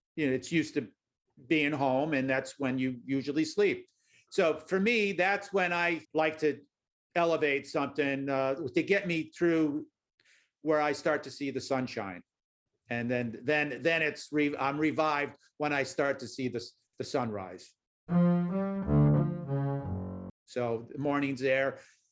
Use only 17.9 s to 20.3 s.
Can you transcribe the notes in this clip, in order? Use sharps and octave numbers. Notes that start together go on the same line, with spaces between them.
F3
G3
D2
F3
C#3
F#1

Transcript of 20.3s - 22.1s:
So the morning's there,